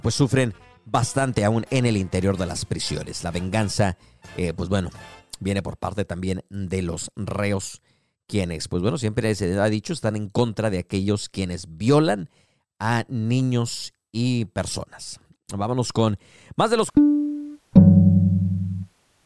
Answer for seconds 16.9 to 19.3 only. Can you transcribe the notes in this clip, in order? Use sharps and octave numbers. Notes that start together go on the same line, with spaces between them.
D4
G2 E3 F#3 G3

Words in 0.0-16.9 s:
pues sufren bastante aún en el interior de las prisiones. La venganza, eh, pues bueno, viene por parte también de los reos quienes, pues bueno, siempre se ha dicho, están en contra de aquellos quienes violan a niños y personas. Vámonos con más de los